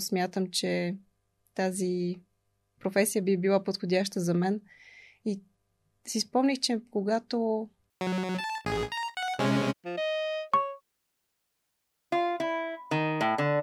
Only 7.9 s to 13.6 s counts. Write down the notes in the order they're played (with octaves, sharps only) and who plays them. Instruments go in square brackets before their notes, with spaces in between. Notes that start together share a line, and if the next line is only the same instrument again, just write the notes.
[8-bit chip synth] F#3
A5
A1 G#4
A#5
F#5
C3 G#3 C#4
[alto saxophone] F3
D#5
[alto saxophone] C#5 [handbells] C#6
[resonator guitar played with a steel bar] F4
E4
D#3
A2
D3